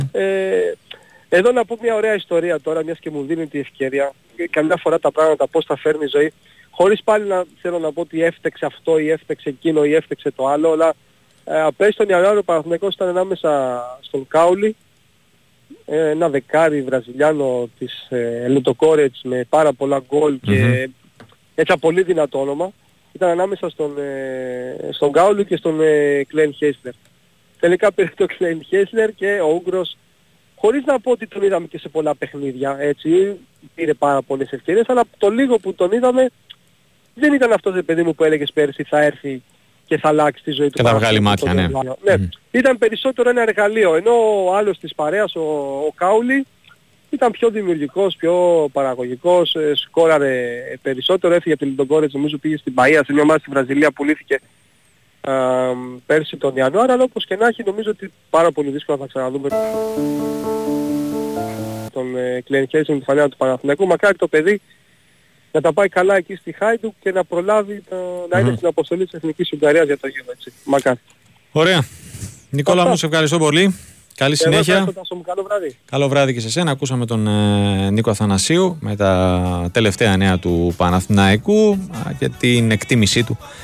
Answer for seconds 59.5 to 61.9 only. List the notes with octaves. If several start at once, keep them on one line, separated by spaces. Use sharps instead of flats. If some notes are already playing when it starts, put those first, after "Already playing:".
A3 E5
A3
D3
A3
A3
D3
D3
A3
A2 F5
A2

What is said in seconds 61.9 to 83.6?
τον ε, Κλενικέση με τη φανέλα του Παναθηναϊκού. Μακάρι το παιδί να τα πάει καλά εκεί στη Χάιντου και να προλάβει το, να είναι στην αποστολή της Εθνικής Ουγγαρίας για το γύρο έτσι. Μακάρι. Ωραία. Νικόλα μου, σε ευχαριστώ πολύ. Καλή συνέχεια. Μου, καλό βράδυ. Καλό βράδυ και σε σένα. Ακούσαμε τον ε, Νίκο Αθανασίου με τα τελευταία νέα του Παναθηναϊκού και την εκτίμησή του